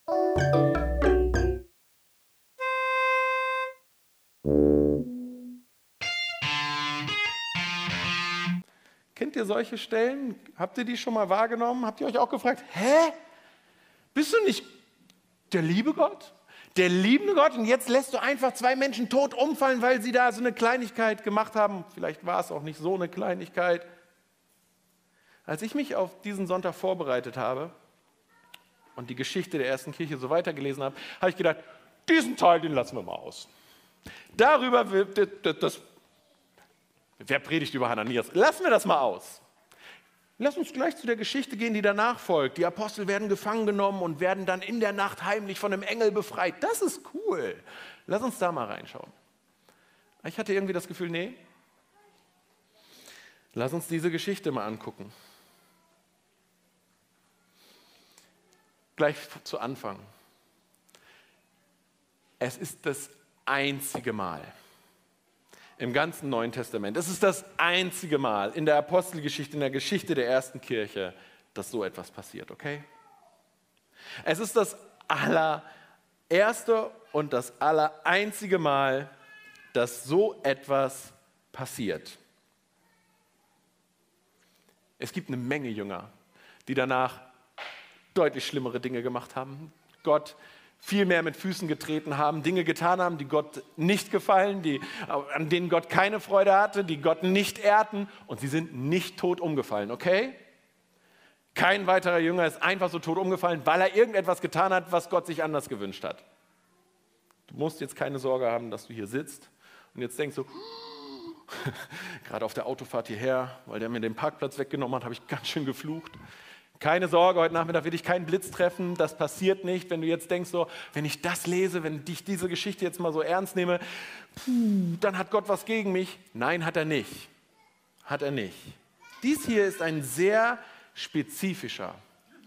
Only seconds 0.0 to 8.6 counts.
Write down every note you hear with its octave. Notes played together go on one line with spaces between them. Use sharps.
E4 F#4 D5
F2 C#3 F#5 G6
D3 E3 B3 D6
B1 E4
D3 F#3 C#4 G4 G5
F#2 B2 F3 F#3 G6
C5
D2
B3
F5
D3
G#4
A#5
F3
F2
F3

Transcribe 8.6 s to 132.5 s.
Kennt ihr solche Stellen? Habt ihr die schon mal wahrgenommen? Habt ihr euch auch gefragt, hä? Bist du nicht der liebe Gott? Der liebende Gott und jetzt lässt du einfach zwei Menschen tot umfallen, weil sie da so eine Kleinigkeit gemacht haben. Vielleicht war es auch nicht so eine Kleinigkeit. Als ich mich auf diesen Sonntag vorbereitet habe, und die Geschichte der ersten Kirche so weitergelesen habe, habe ich gedacht, diesen Teil, den lassen wir mal aus. Darüber, das, wer predigt über Hananias? Lassen wir das mal aus. Lass uns gleich zu der Geschichte gehen, die danach folgt. Die Apostel werden gefangen genommen und werden dann in der Nacht heimlich von einem Engel befreit. Das ist cool. Lass uns da mal reinschauen. Ich hatte irgendwie das Gefühl, nee, lass uns diese Geschichte mal angucken. gleich zu Anfang. Es ist das einzige Mal im ganzen Neuen Testament, es ist das einzige Mal in der Apostelgeschichte, in der Geschichte der ersten Kirche, dass so etwas passiert, okay? Es ist das allererste und das allereinzige Mal, dass so etwas passiert. Es gibt eine Menge Jünger, die danach deutlich schlimmere Dinge gemacht haben, Gott viel mehr mit Füßen getreten haben, Dinge getan haben, die Gott nicht gefallen, die, an denen Gott keine Freude hatte, die Gott nicht ehrten und sie sind nicht tot umgefallen, okay? Kein weiterer Jünger ist einfach so tot umgefallen, weil er irgendetwas getan hat, was Gott sich anders gewünscht hat. Du musst jetzt keine Sorge haben, dass du hier sitzt und jetzt denkst so, gerade auf der Autofahrt hierher, weil der mir den Parkplatz weggenommen hat, habe ich ganz schön geflucht. Keine Sorge, heute Nachmittag wird dich kein Blitz treffen, das passiert nicht. Wenn du jetzt denkst, so, wenn ich das lese, wenn ich diese Geschichte jetzt mal so ernst nehme, dann hat Gott was gegen mich. Nein, hat er nicht. Hat er nicht. Dies hier ist ein sehr spezifischer,